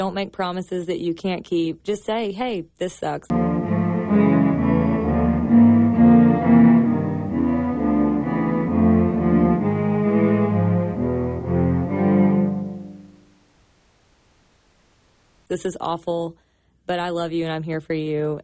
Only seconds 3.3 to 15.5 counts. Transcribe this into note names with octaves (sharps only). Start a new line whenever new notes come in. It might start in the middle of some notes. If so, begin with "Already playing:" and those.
Already playing: D#2 D3 F3
G#2 F3 A3
F#2 C#3 E3 G#3
E2 C#3 E3 A3
D#2 D3 F3
G#2 E3 A#3
F2 D3 F3 A#3
F2 C3 E3
G2 D#3
E2 C#3 E3 B3
D2 D3 F3
D2 C#3 E3 B3
F2 D3 F3 A3
D#2 D3 F3
G#2 D#3 G#3
A2 E3
G#2 F3
E2 B2
F2 C3 F3
G2 D3 F3 G3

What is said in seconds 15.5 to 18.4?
This is awful but I love you and I'm here for you.